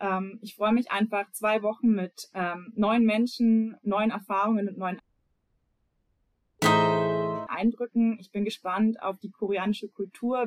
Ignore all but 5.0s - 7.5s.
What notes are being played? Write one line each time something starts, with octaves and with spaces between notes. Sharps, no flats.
A2 E3 D#4 G#4 C5 E5 D#6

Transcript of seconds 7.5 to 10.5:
Eindrücken. Ich bin gespannt auf die koreanische Kultur.